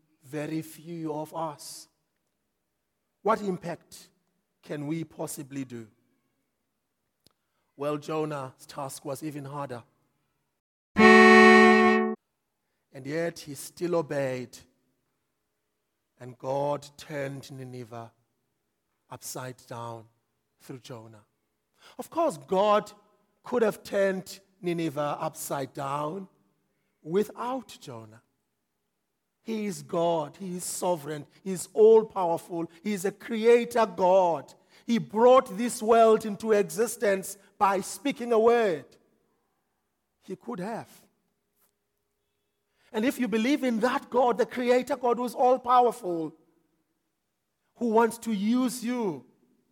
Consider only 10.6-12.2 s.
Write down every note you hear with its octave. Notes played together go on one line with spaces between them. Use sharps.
A3 F#4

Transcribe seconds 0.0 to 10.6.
very few of us. What impact can we possibly do? Well, Jonah's task was even harder.